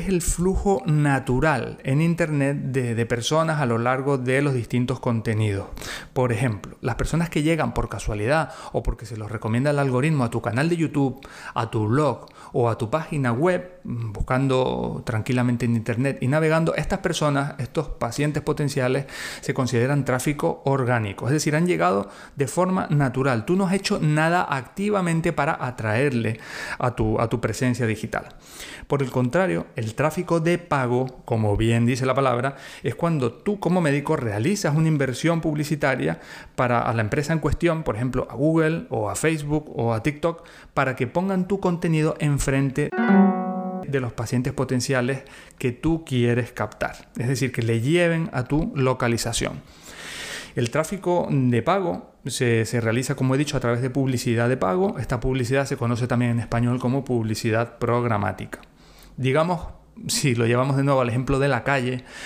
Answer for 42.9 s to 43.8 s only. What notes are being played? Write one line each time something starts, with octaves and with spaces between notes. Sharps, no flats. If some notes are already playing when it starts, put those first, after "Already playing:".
F#4
A#3
B4
G3
F#3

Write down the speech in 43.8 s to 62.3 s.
de los pacientes potenciales que tú quieres captar. Es decir, que le lleven a tu localización. El tráfico de pago se, realiza, como he dicho, a través de publicidad de pago. Esta publicidad se conoce también en español como publicidad programática. Digamos, si lo llevamos de nuevo al ejemplo de la calle,